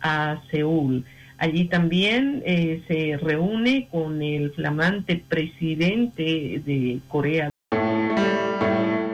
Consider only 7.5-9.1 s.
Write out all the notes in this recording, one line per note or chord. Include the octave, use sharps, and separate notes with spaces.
A2 A3
A3
G3
A2 A3